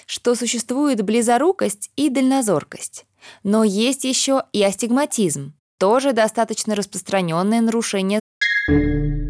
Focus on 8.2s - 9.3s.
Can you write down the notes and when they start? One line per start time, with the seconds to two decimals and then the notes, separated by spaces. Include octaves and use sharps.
8.41 G#6 A#6 C7
8.68 D#1 D3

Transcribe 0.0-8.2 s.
что существует близорукость и дальнозоркость. Но есть еще и астигматизм, тоже достаточно распространенное нарушение